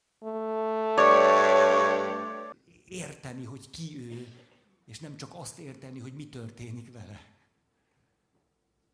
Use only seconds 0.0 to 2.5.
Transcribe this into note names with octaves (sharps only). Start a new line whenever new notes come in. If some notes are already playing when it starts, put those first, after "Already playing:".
A3
G2 C#5 D5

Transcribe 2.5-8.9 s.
érteni, hogy ki ő, és nem csak azt érteni, hogy mi történik vele.